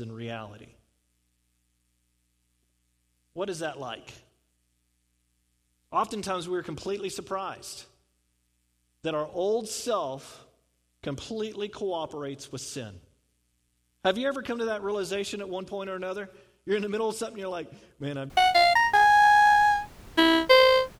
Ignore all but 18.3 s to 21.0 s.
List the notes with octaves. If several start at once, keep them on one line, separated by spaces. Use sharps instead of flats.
F#5
F5
A#5
G#5
E4
C5